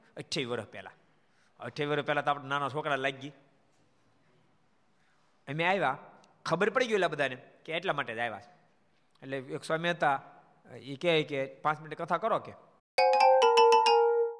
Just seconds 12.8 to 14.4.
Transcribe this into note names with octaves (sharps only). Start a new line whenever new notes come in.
C5 F#5 G#5
G#5
C5 G5 A5
A#4 A5 B5
A5 B5
A5 B5
G#5 A#5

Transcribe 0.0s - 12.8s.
અઠ્યાવીસ વર્ષ પહેલાં. અઠ્યાવીસ વર્ષ પહેલાં તો આપણે નાના છોકરા લાગી અમે આવ્યા. ખબર પડી ગયું બધાને કે એટલા માટે જ આવ્યા છે. એટલે એક સ્વામી હતા એ કહે કે પાંચ મિનિટ કથા કરો કે.